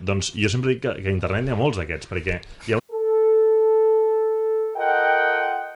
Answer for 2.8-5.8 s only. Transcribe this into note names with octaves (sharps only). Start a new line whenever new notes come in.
A4
F4 A4 A#4 D#5 F#5 G5